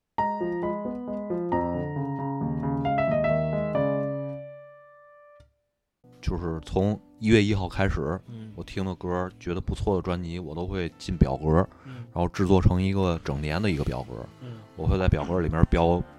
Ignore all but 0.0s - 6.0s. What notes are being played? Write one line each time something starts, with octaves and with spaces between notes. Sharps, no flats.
G#3 A#5
F3
G#3 B5
B3
G#3
F3
F2 A#5
D3
C#3
C#3
D#2
C#3
G#3 F5
E5
D#2 D#5
E5
D#3
G#3
C#3 D5